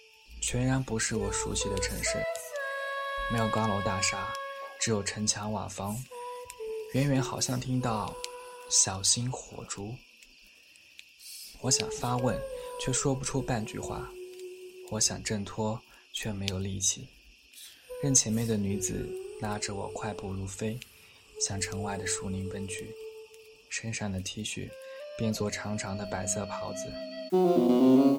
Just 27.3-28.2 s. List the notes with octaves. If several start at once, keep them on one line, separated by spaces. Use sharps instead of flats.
F#3
F3
B2
B2
C3
C#3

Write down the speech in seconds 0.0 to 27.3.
全然不是我熟悉的城市，没有高楼大厦，只有城墙瓦房。远远好像听到“小心火烛”，我想发问，却说不出半句话；我想挣脱，却没有力气。任前面的女子拉着我快步如飞，向城外的树林奔去，身上的 T 恤 变作长长的白色袍子，